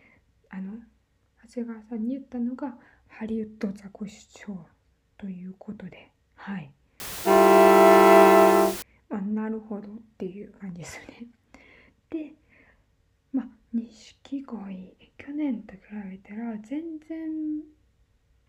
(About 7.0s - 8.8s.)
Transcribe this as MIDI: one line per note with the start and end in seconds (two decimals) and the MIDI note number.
7.27 8.69 55
7.27 8.69 64
7.27 8.69 65
7.27 8.69 69
7.27 8.69 76